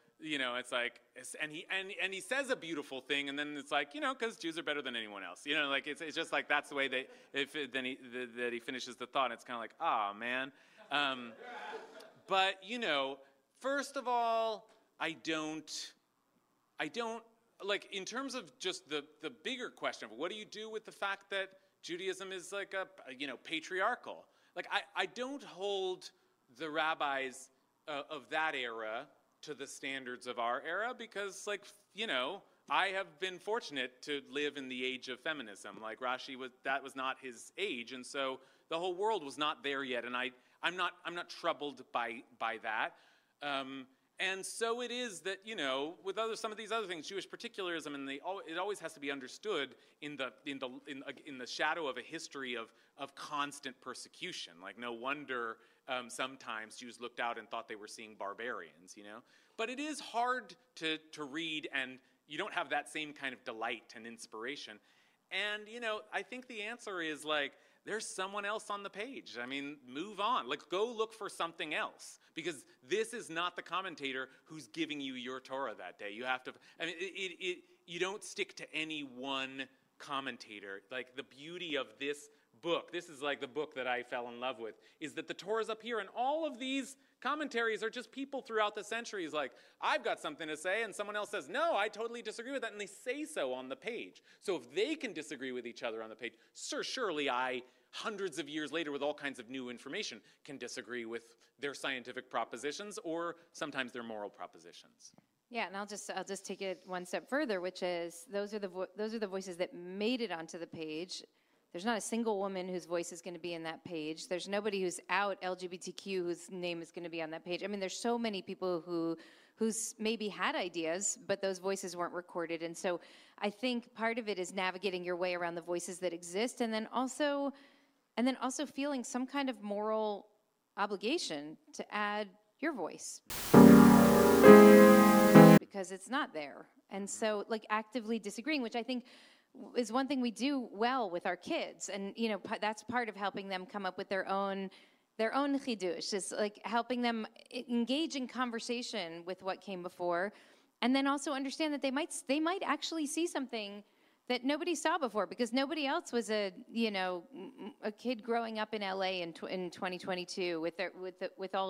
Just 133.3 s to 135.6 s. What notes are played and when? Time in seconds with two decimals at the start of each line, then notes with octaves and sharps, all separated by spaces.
133.54 E2 C#3 G3 A#3
134.44 G#3 C4 E4 G#4 C5
135.35 E3 G#3 C4